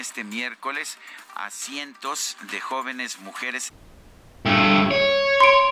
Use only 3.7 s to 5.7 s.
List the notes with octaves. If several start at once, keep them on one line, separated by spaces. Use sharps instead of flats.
G2 A3
C#5
C6 D7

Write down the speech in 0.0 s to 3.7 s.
este miércoles a cientos de jóvenes mujeres